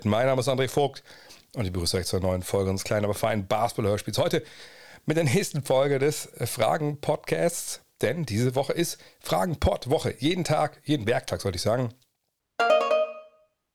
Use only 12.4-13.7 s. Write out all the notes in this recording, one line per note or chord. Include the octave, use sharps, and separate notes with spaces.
A#3 F5
D#5
C#5
D#5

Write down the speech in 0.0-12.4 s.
Mein Name ist André Vogt und ich begrüße euch zur neuen Folge unseres kleinen, aber feinen Basketball-Hörspiels. Heute mit der nächsten Folge des Fragen-Podcasts, denn diese Woche ist Fragen-Pod-Woche. Jeden Tag, jeden Werktag sollte ich sagen,